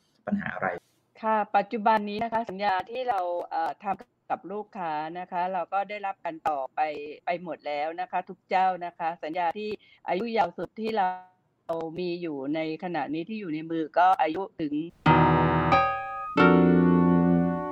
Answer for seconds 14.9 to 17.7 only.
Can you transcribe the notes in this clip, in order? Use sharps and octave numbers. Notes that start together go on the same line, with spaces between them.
E2 B2 D#3
C#5 G5 D#6
F2 D4 F#4 A4 A#4